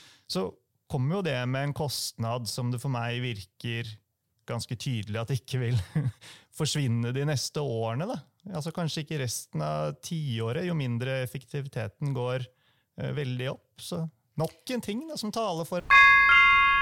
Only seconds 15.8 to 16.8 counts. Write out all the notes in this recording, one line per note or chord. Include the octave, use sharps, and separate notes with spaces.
C#6 G#6 C7 D#7
F6 C7 F7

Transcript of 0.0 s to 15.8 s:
så kommer jo det med en kostnad som det for meg virker ganske tydelig at det ikke vil forsvinne de neste årene. Da. Altså Kanskje ikke resten av tiåret. Jo mindre effektiviteten går eh, veldig opp, så Nok en ting da, som taler for